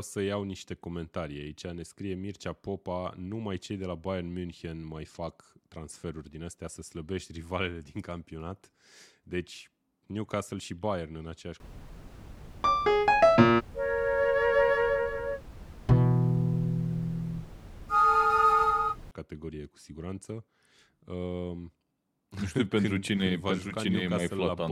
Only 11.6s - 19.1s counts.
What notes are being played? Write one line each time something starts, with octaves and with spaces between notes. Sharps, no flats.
D6
G#4
G#5
E5
A#2
A#4 C#5
B2 E3
A4 G#5 D#6 F6